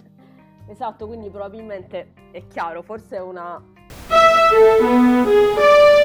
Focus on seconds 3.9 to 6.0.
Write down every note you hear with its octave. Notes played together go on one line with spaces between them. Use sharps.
E5
A4
B3
G#4
D5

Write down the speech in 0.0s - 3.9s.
esatto, quindi probabilmente è chiaro, forse è una,